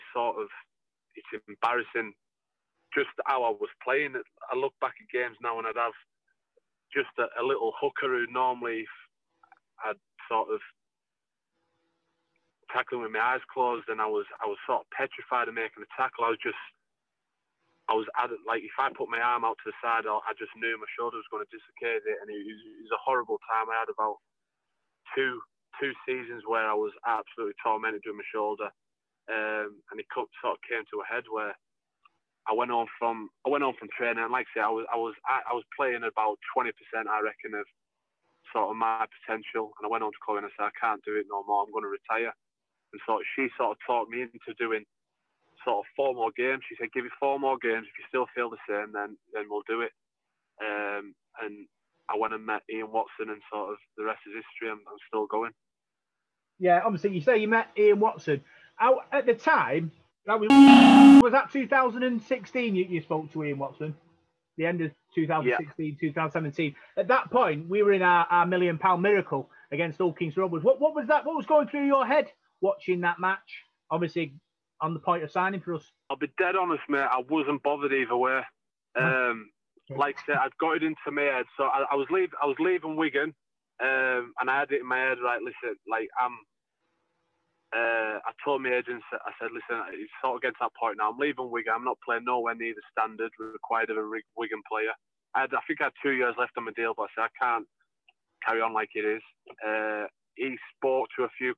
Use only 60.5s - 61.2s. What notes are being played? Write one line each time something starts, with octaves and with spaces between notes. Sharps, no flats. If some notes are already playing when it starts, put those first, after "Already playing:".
Already playing: C#4
B3